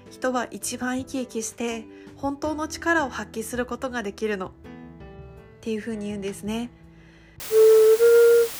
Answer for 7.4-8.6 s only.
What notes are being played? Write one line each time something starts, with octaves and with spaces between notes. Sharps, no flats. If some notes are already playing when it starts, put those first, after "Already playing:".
A4
A#4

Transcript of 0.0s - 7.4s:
人は一番生き生きして本当の力を発揮することができるの。っていうふうに言うんですね。